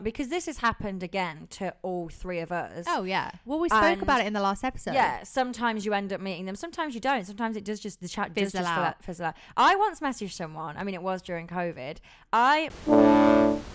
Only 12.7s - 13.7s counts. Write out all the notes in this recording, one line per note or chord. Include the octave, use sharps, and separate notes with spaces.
A2 D4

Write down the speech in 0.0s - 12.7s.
because this has happened again to all three of us. Oh yeah. Well we spoke And- about it in the last episode. Yeah sometimes you end up meeting them sometimes you don't. Sometimes it does just the chat does Fizzle just out. out. fizzle out. I once messaged someone i mean it was during covid. I